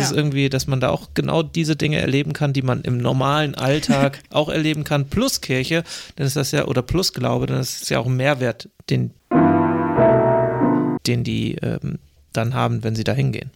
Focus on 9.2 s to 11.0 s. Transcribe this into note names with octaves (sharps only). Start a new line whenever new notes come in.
G2 E3 B3 F4
C2 B2 A3 E4
D3 F3 B3